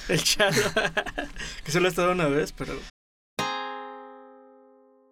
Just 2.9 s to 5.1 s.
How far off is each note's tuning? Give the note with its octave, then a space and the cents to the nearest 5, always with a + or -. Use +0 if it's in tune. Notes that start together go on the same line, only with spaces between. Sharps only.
C4 +0 G#4 +0 A#5 +0